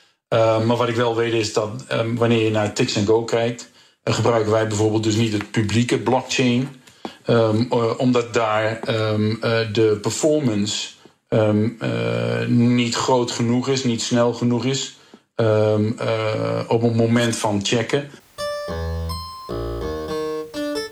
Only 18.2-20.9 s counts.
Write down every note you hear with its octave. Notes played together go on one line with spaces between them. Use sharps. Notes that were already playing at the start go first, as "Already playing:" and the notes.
D5
E2
C6
A#1
D#2
D#3
D4
A4